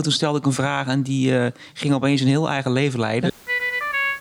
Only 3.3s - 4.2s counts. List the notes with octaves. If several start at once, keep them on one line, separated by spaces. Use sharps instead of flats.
B4
B4
B4
D5
C#5